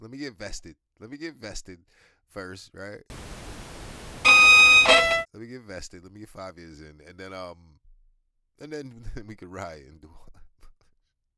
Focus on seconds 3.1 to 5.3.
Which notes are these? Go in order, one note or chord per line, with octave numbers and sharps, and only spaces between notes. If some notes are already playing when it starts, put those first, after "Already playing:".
D#6
E5